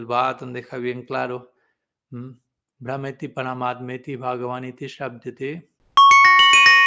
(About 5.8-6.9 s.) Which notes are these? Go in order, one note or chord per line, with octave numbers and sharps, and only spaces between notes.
C#6
C#7
A#6
F#7
D#7
A#6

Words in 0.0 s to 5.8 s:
el Bhattan deja bien claro Brahmeti Paramatmeti Bhagavaniti Shabdete